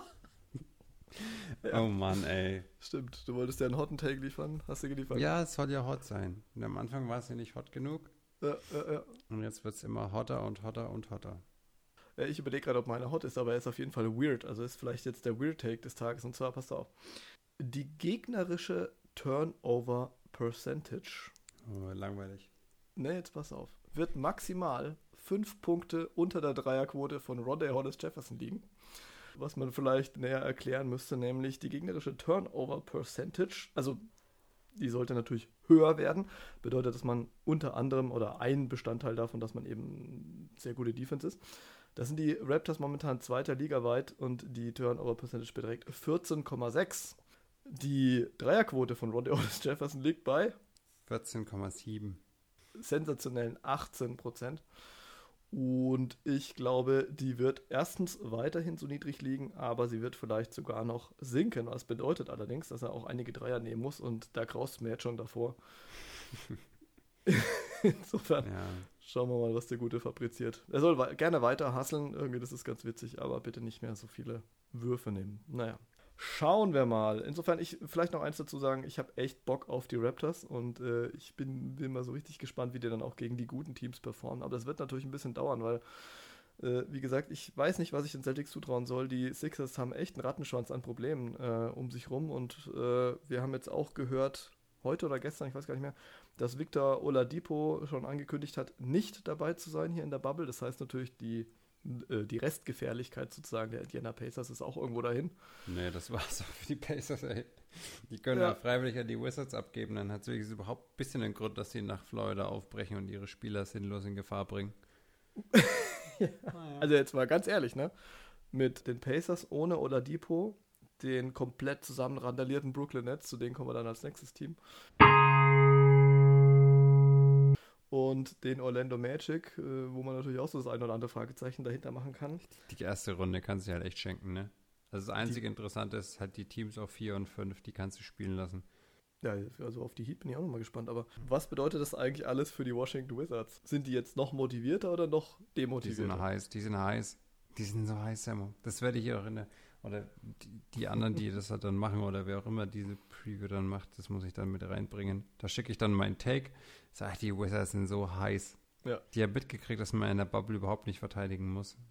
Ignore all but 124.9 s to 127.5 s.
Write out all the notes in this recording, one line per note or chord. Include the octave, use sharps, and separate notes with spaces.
C#3 G#4 A#5 C6 D#6